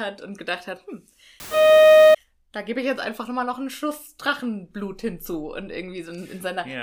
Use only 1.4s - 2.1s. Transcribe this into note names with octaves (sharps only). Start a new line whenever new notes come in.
D#5